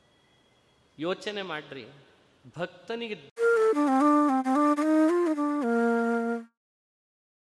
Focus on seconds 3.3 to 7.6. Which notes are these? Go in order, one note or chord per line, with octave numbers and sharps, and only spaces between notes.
A#4
A4
D4
C4
D4
C4
C4
D4
D4
D#4
F4
D#4
D4
A#3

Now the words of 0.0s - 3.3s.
ಯೋಚನೆ ಮಾಡ್ರಿ. ಭಕ್ತನಿಗೆ